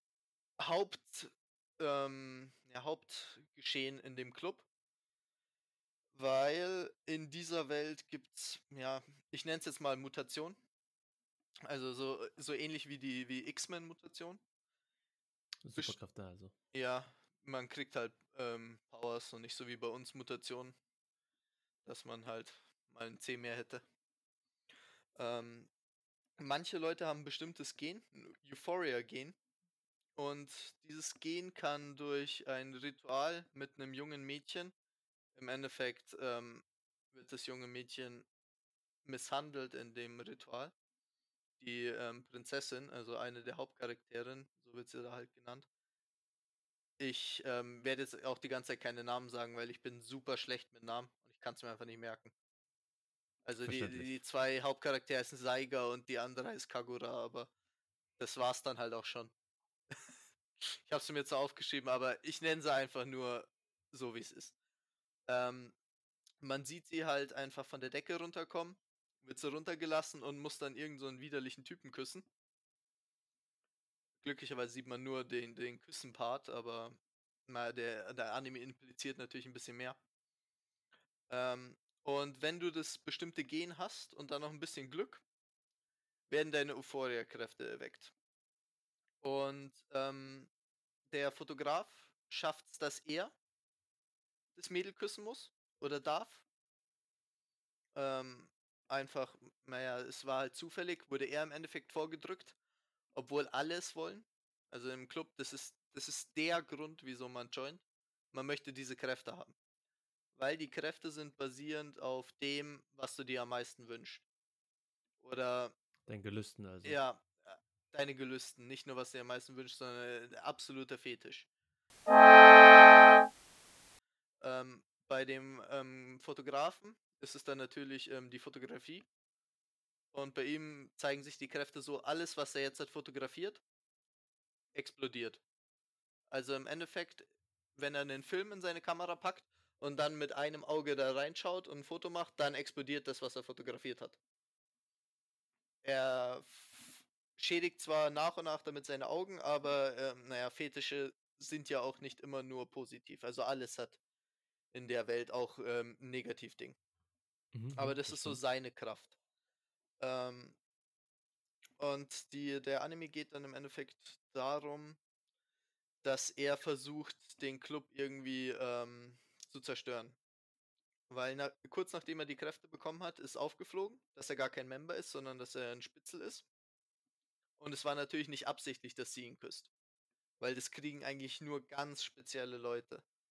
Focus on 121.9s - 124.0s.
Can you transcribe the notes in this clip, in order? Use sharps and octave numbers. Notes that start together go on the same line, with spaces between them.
A3 C4 A4 D#5 G5 G#5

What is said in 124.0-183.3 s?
Ähm, bei dem ähm, Fotografen ist es dann natürlich ähm, die Fotografie. Und bei ihm zeigen sich die Kräfte so, alles, was er jetzt hat fotografiert, explodiert. Also im Endeffekt, wenn er einen Film in seine Kamera packt und dann mit einem Auge da reinschaut und ein Foto macht, dann explodiert das, was er fotografiert hat. Er schädigt zwar nach und nach damit seine Augen, aber äh, naja, Fetische sind ja auch nicht immer nur positiv. Also alles hat in der Welt auch ähm, ein Negativding. Mhm, aber das, das ist so seine Kraft. Ähm, und die, der Anime geht dann im Endeffekt darum, dass er versucht, den Club irgendwie ähm, zu zerstören. Weil na, kurz nachdem er die Kräfte bekommen hat, ist aufgeflogen, dass er gar kein Member ist, sondern dass er ein Spitzel ist. Und es war natürlich nicht absichtlich, dass sie ihn küsst. Weil das kriegen eigentlich nur ganz spezielle Leute.